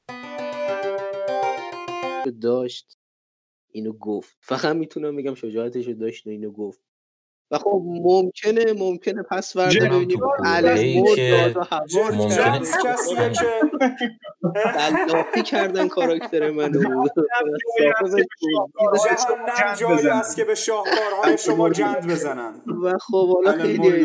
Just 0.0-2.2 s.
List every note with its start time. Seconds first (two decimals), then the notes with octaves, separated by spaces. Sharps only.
0.09 B3
0.23 D4
0.38 B3
0.52 D4
0.68 G3
0.83 G3
0.98 G3
1.13 G3
1.28 C4
1.43 A#4
1.57 F4
1.72 F4
1.88 F4
2.03 C4